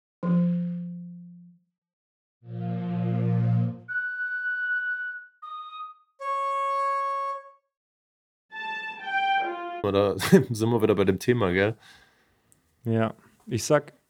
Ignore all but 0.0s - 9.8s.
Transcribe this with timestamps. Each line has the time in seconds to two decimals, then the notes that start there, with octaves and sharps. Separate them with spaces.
0.23 F3
2.40 A#2 F3
3.88 F#6
5.42 D#6
6.20 C#5
8.54 A5
9.01 G5
9.43 F4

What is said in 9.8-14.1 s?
Oder sind wir wieder bei dem Thema, gell? Ja. Ich sag